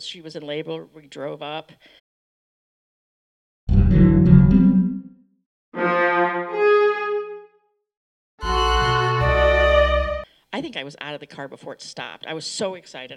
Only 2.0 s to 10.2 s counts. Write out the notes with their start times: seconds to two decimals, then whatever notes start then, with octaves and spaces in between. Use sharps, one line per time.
3.69 D#1 B1 G2
3.91 F1 D3 E3 F#3
4.25 D#1 C#3 F3 F#3
4.50 F#3 G3 B3 C4
5.76 F3
6.51 G#4
8.43 A#1 F#4 A4 C6 F#6
8.82 B2
9.21 C2 D5 D#5